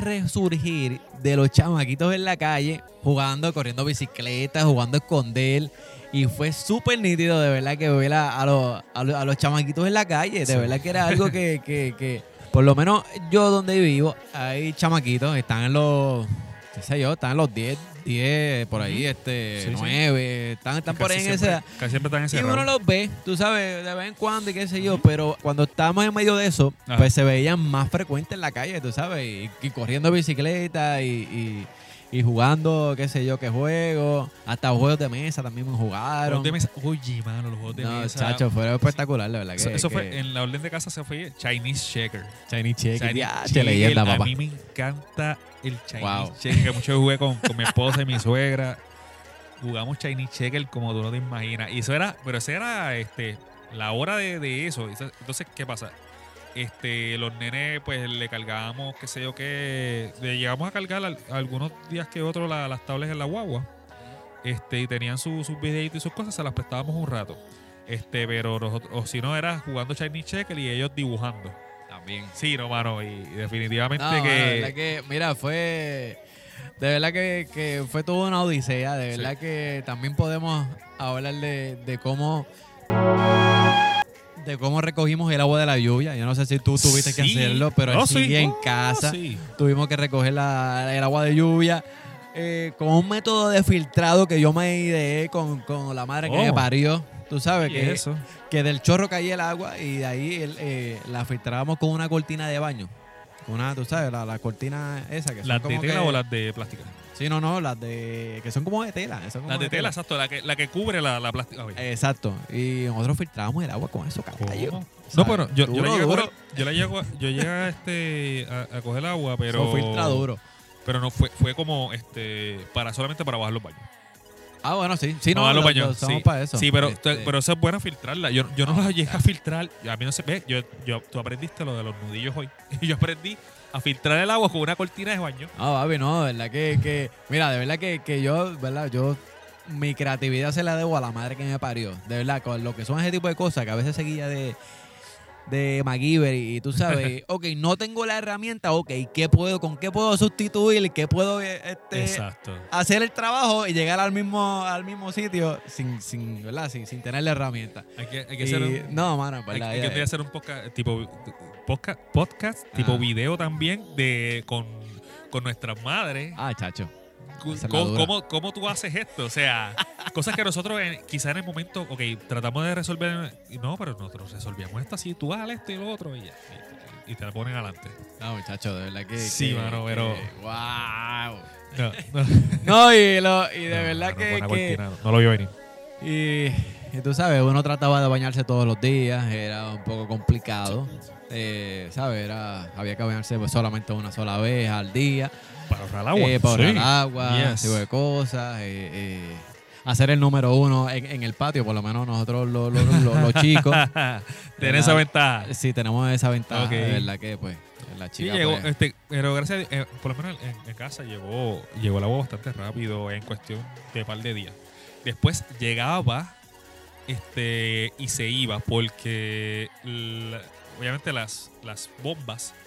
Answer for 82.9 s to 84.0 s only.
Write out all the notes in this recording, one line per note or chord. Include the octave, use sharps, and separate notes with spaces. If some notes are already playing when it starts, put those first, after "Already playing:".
Already playing: A2 F#3 C#4
G#5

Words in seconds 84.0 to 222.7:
De cómo recogimos el agua de la lluvia. Yo no sé si tú tuviste que hacerlo, pero Oh, aquí sí. en Oh, casa sí. tuvimos que recoger la- el agua de lluvia eh, con un método de filtrado que yo me ideé con, con la madre que Oh. me parió. Tú sabes ¿Y que, eso? que del chorro caía el agua y de ahí el, eh, la filtrábamos con una cortina de baño. Una, tú sabes, la, la cortina esa que son ¿Las de como tela que- o las de plástica? Sí, no, no, las de. que son como de tela. son como Las de tela, exacto, la que, la que cubre la, la plástica. Oye, Exacto. Y nosotros filtrábamos el agua con eso, caballo. No, pero yo, yo, Duro, llegué a coger, yo le llego yo llegué a, este, a, a coger agua, pero. Eso filtra duro. Pero no fue, fue como este para solamente para bajar los baños. Ah, bueno, sí. Sí, no, bajar los sí. para eso. Sí, pero, Este, pero eso es bueno filtrarla. Yo, yo no la llegué a filtrar. A mí no se ve. Yo, yo, tú aprendiste lo de los nudillos hoy. Y yo aprendí a filtrar el agua con una cortina de baño. No, papi, no, de verdad que, que mira, de verdad que, que yo, verdad, yo mi creatividad se la debo a la madre que me parió. De verdad, con lo que son ese tipo de cosas que a veces seguía de de MacGyver y, tú sabes, ok, no tengo la herramienta, ok, ¿qué puedo, ¿con qué puedo sustituir? ¿Qué puedo eh, este, hacer el trabajo y llegar al mismo, al mismo sitio sin, sin, ¿verdad? sin, sin tener la herramienta? Hay que, hay que Y- hacer un, no, mano, hay, que hacer un podcast tipo podcast, podcast tipo video también de con, con nuestras madres. Ah, chacho. ¿Cómo, cómo, cómo tú haces esto? O sea, cosas que nosotros en- quizá en el momento, ok, tratamos de resolver. No, pero nosotros resolvíamos esto así, tú hagas esto y lo otro y ya. Y, y te la ponen adelante. No, muchacho, de verdad que. Sí, que- mano, pero- que- ¡Wow! No, no, No, y, lo, y de no, verdad no, que. que- no, lo vio venir. y, y tú sabes, uno trataba de bañarse todos los días, era un poco complicado. Eh, ¿Sabes? Era, había que bañarse pues, solamente una sola vez al día. Para ahorrar agua. Eh, para sí. ahorrar agua, Yes. ese tipo de cosas. eh, eh, hacer el número uno en, en el patio, por lo menos nosotros los, los- los- los chicos. Tienes esa ventaja. Sí, tenemos esa ventaja, Ok. de verdad que pues la Sí, chica llegó, pues, este, pero gracias a eh, por lo menos en, en casa llegó, llegó el agua bastante rápido en cuestión de par de días. Después llegaba este y se iba porque la- obviamente las, las bombas